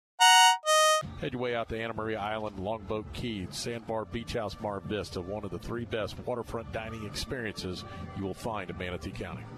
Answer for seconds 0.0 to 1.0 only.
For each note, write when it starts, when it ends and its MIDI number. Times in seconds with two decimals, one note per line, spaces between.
0.20 0.50 78
0.20 0.50 82
0.66 0.96 75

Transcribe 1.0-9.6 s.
Head your way out to Anna Maria Island, Longboat Key, Sandbar Beach House, Mar Vista. One of the three best waterfront dining experiences you will find in Manatee County.